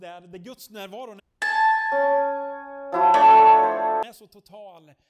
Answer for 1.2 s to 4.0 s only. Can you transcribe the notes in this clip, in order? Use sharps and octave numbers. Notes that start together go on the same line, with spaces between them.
G#5 A5
C#4
F3 E4 F#4
A3 D4 C#5 A5
C5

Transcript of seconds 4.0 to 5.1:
är så total